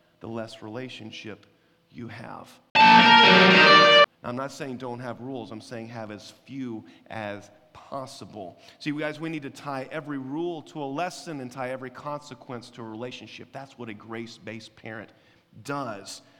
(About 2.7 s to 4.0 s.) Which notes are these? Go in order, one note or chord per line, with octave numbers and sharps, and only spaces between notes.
A#3 A5
A#4
F#3 G3
D#4 A#4
D5